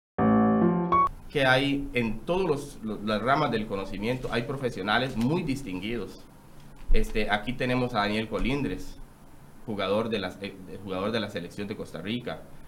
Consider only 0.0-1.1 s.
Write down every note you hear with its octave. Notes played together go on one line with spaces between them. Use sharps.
A1
F3
C#6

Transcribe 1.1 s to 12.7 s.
que hay en todas las ramas del conocimiento, hay profesionales muy distinguidos. Este, aquí tenemos a Daniel Colindres, jugador de, las, eh, jugador de la selección de Costa Rica.